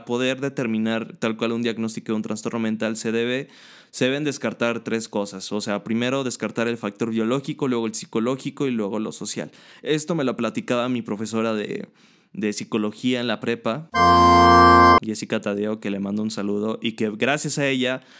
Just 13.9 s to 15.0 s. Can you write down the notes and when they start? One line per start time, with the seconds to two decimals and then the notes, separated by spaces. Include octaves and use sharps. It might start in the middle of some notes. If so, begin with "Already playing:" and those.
13.95 F2 A#3 C6 G6